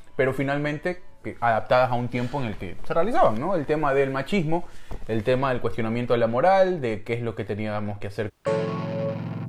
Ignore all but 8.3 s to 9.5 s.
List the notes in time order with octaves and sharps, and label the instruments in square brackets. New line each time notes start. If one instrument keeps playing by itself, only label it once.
[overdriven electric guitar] A2 C3 [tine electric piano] D#3 F3 [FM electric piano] A4 C#5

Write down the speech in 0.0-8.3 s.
pero finalmente adaptadas a un tiempo en el que se realizaban, ¿no? El tema del machismo, el tema del cuestionamiento de la moral, de qué es lo que teníamos que hacer